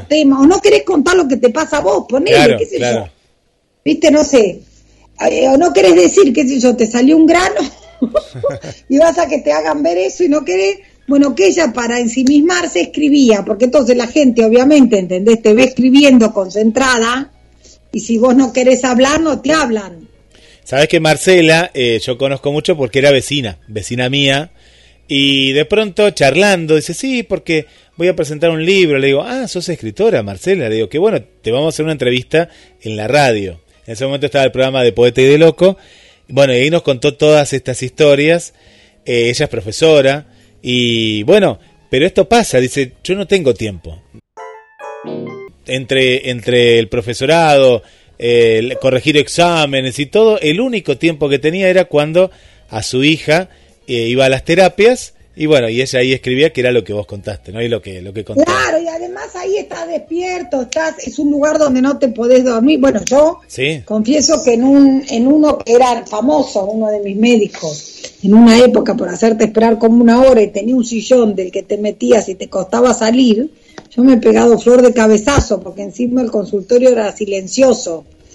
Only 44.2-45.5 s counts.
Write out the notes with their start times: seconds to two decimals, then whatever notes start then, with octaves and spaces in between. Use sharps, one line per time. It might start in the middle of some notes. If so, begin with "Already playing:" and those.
44.37 A4 C5 F5 B5
44.54 A5
44.79 A4 B4 C#5 D5 G#5
45.04 A#2 D#3 F#3 A#3 C4 D#4
45.27 G4 C6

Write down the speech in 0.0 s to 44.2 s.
Sí. temas, o no querés contar lo que te pasa a vos, ponele, Claro, qué sé claro. yo. Viste, no sé. O no querés decir, qué sé yo, te salió un grano y vas a que te hagan ver eso y no querés. Bueno, que ella para ensimismarse escribía, porque entonces la gente, obviamente, ¿entendés? Te ve escribiendo concentrada y si vos no querés hablar, no te hablan. Sabes que Marcela, eh, yo conozco mucho porque era vecina, vecina mía. Y de pronto charlando, dice, sí, porque voy a presentar un libro. Le digo, ah, sos escritora, Marcela. Le digo, que bueno, te vamos a hacer una entrevista en la radio. En ese momento estaba el programa de Poeta y de Loco. Bueno, y ahí nos contó todas estas historias. Eh, ella es profesora. Y bueno, pero esto pasa, dice, yo no tengo tiempo.